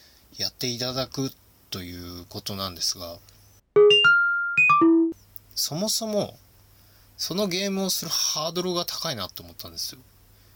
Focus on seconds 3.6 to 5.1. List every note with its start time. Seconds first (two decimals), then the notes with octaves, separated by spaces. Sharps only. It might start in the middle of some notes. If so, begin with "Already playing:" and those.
3.76 G#4
3.90 F7
4.05 F6
4.58 D#7
4.70 D6
4.81 E4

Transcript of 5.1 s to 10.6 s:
そもそもそのゲームをするハードルが高いなと思ったんですよ。